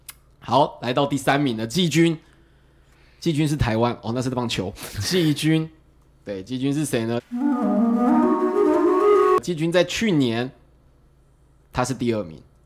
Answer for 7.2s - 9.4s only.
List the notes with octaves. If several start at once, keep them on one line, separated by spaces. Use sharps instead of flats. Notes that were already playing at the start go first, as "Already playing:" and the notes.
B3
D4
B3
G#3
A#3
B3
D#4
F#4
F#4
G#4
D#4
F4
F#4
G#4
F#4